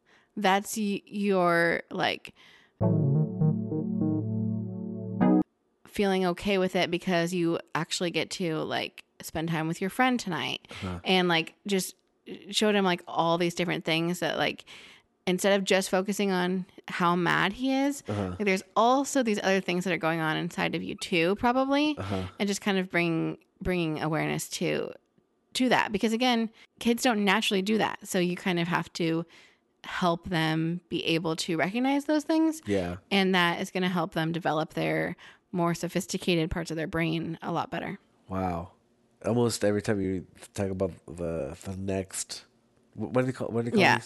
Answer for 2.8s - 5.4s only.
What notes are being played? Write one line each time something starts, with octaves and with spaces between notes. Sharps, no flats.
A2 E3 F#3 A3
D#3
C#3
D#3
D#3
D#3
D#3
D#3 F#3 B3 D#4 G#4